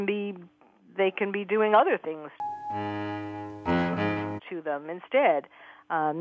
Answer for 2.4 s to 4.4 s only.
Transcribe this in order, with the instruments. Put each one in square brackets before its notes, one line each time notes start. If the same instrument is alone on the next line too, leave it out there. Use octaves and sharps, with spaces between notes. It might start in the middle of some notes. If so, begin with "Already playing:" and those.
Already playing: [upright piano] G#5
[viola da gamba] G#2
[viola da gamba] F2 [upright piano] A#5
[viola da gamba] G#2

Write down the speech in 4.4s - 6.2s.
to them instead. Um,